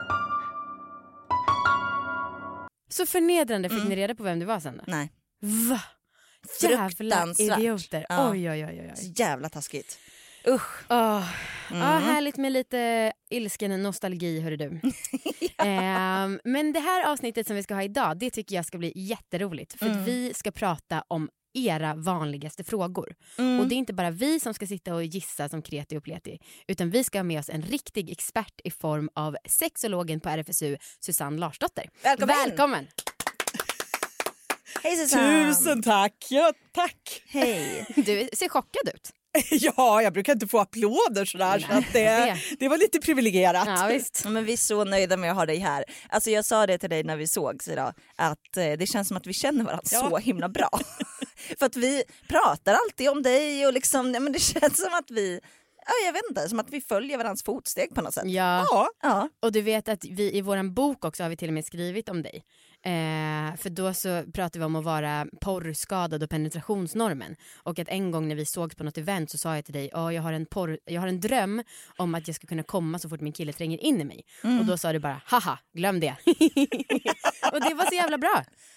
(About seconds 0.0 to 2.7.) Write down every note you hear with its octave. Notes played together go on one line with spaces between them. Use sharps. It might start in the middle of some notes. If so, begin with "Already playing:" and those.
Already playing: F6
D6
B5
C#6
F6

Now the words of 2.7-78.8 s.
Så förnedrande, fick Mm. ni reda på vem det var sen då? Nej, Va? Jävla idioter. Ja. Oj, oj, oj. oj. så jävla taskigt. Usch. Åh. Mm. Ja, härligt med lite ilsken nostalgi hörru du. Ehm, men det här avsnittet som vi ska ha idag, det tycker jag ska bli jätteroligt. För Mm. vi ska prata om era vanligaste frågor. Mm. Och det är inte bara vi som ska sitta och gissa som kreti och pleti, utan vi ska ha med oss en riktig expert i form av sexologen på RFSU, Susanne Larsdotter. Välkommen! Välkommen! Hej Susanne! Tusen tack! Ja, tack! Hej! Du ser chockad ut. Ja, jag brukar inte få applåder sådär så att det, det- var lite privilegierat. Ja, visst. Men vi är så nöjda med att ha dig här. Alltså jag sa det till dig när vi sågs idag, att eh, det känns som att vi känner varandra Ja. så himla bra. För att vi pratar alltid om dig och liksom, men det känns som att vi, jag vet inte, som att vi följer varandras fotsteg på något sätt. Ja. Ja, Ja. Och du vet att vi i vår bok också har vi till och med skrivit om dig. Eh, för då så pratar vi om att vara porrskadad och penetrationsnormen. Och att en gång när vi sågs på något event så sa jag till dig, oh, jag, har en porr, jag har en dröm om att jag ska kunna komma så fort min kille tränger in i mig. Och då sa du bara, haha, glöm det. och det var så jävla bra.